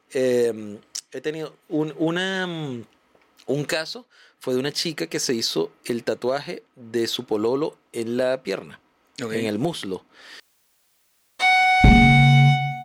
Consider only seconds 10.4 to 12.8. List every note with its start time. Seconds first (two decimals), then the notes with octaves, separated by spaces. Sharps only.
11.39 F#5
11.84 C#3 A#3